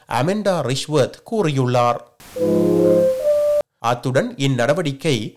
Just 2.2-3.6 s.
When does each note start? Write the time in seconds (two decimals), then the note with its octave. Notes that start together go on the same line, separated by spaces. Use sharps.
2.36 G#2 F3 G#3 B4
2.80 C5
3.22 D5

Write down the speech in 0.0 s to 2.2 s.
அமெண்டா ரிஷ்வர்த் கூறியுள்ளார்.